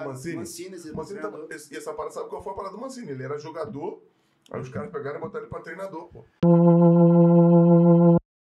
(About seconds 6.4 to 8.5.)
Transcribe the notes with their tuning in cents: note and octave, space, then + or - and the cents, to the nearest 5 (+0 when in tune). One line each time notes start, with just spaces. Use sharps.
F3 -40